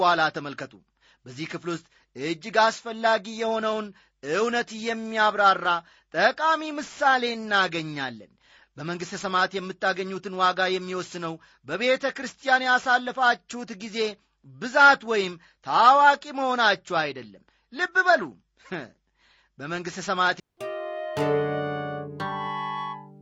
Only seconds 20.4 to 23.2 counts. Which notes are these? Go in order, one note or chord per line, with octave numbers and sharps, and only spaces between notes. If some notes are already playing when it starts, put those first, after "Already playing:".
F4 G4 D#5
F#2 D3 G#3 A4 C#5 D5 F#5
G3 G#5 A5 B5 C#6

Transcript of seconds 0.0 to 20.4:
በኋላ ተመልከቱ። በዚህ ክፍል ውስጥ እጅግ አስፈላጊ የሆነውን እውነት የሚያብራራ ጠቃሚ ምሳሌ እናገኛለን። በመንግሥተ ሰማያት የምታገኙትን ዋጋ የሚወስነው በቤተ ክርስቲያን ያሳለፋችሁት ጊዜ ብዛት ወይም ታዋቂ መሆናችሁ አይደለም። ልብ በሉ። በመንግሥተ ሰማያት